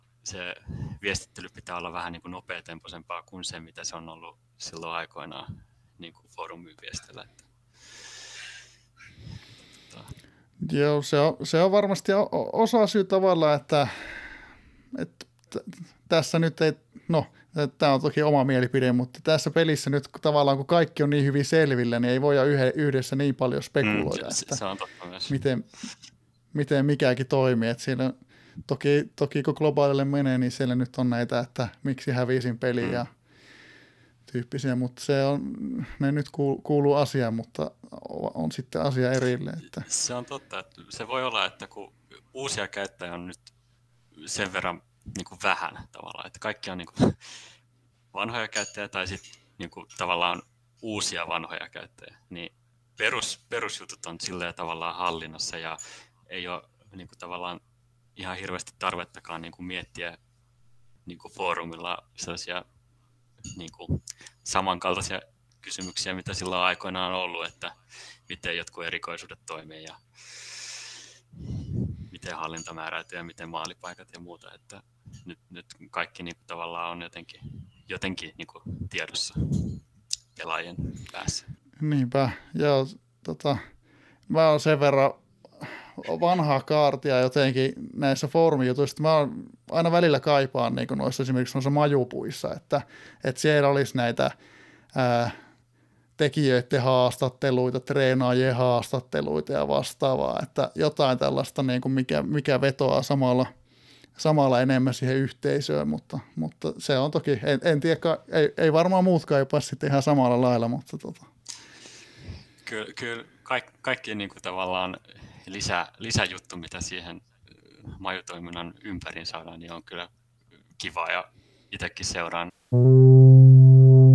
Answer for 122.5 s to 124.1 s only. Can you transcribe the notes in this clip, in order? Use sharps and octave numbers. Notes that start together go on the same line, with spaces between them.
B2
C3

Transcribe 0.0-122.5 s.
se viestittely pitää olla vähän niin kuin nopeatempoisempaa kuin se, mitä se on ollut silloin aikoinaan niin kuin foorumin viestillä. Että, tota. Joo, se on, se on varmasti osa syy tavallaan, että, että tässä nyt ei, no Tämä on toki oma mielipide, mutta tässä pelissä nyt tavallaan kun kaikki on niin hyvin selvillä, niin ei voida yhdessä niin paljon spekuloida, mm, se, että se on totta myös. Miten, miten mikäkin toimii. Että siellä, toki, toki kun globaalille menee, niin siellä nyt on näitä, että miksi hävisin peliä mm. ja tyyppisiä, mutta se on, ne nyt kuuluu asiaan, mutta on sitten asia erilleen. Että. Se on totta, että se voi olla, että kun uusia käyttäjiä on nyt sen verran niin kuin vähän tavallaan, että kaikki on niin kuin vanhoja käyttäjiä tai sitten niin kuin tavallaan uusia vanhoja käyttäjiä, niin perus, perusjutut on silleen tavallaan hallinnassa ja ei ole niin kuin tavallaan ihan hirveästi tarvettakaan niin kuin miettiä niin kuin foorumilla sellaisia niin kuin samankaltaisia kysymyksiä, mitä silloin aikoinaan on ollut, että miten jotkut erikoisuudet toimii ja miten hallinta määräytyy ja miten maalipaikat ja muuta. Että nyt, nyt kaikki niin kuin, tavallaan on jotenkin, jotenkin niin kuin, tiedossa pelaajien päässä. Niinpä, joo. Tota, mä oon sen verran vanhaa kaartia jotenkin näissä foorumijutuissa. Mä aina välillä kaipaan niin noissa esimerkiksi noissa majupuissa, että, että siellä olisi näitä ää, tekijöiden haastatteluita, treenaajien haastatteluita ja vastaavaa, että jotain tällaista, niin kuin mikä, mikä vetoaa samalla, samalla enemmän siihen yhteisöön, mutta, mutta se on toki, en, en tiedä, ei, ei varmaan muutkaan jopa sitten ihan samalla lailla, mutta tota. Kyllä, kyllä kaikki, kaikki niin kuin tavallaan lisä, lisäjuttu, mitä siihen majutoiminnan ympärin saadaan, niin on kyllä kiva ja itsekin seuraan